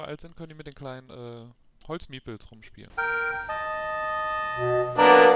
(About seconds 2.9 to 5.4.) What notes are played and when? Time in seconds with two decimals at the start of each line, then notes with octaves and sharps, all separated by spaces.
2.98 A#4 G5
3.49 D#5 A5
4.53 B2
4.98 F#3 A#3 B3 D4 A#4 D5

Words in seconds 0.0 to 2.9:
alt sind, können die mit den kleinen äh, Holzmiepels rumspielen.